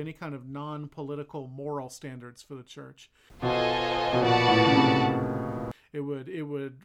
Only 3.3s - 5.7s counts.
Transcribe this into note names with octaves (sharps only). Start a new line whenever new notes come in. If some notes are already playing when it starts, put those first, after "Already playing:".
B2 F4 A4 C5 D#5 G#5
B2
A#2 F#4 B4 D5 F#5 A5
A2
C#3
C3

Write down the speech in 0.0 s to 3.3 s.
any kind of non-political moral standards for the church.